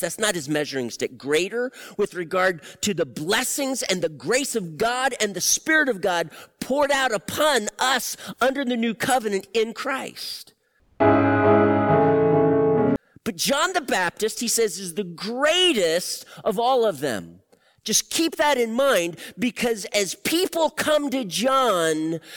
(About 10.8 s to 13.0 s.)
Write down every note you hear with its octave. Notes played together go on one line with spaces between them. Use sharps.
G#2 G#3 C#4 E4 G#4
G#2 G#3 C#4 E4 G#4
C#3 E3 A3
C#3 E3 A3
B2 G#3 C#4